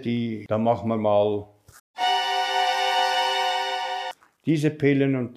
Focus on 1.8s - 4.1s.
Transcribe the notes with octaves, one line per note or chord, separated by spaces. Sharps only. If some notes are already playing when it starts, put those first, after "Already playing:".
G4 C5 F#5 A5 A#5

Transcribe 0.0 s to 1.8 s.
die, da machen wir mal